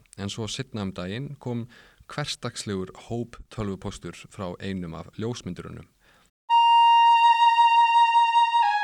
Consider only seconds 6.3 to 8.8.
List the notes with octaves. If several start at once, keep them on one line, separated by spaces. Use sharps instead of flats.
A#5
G#5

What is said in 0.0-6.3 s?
en svo sittna um daginn kom hverstagslegur hóp tölvupostur frá einum af ljósmyndurunum.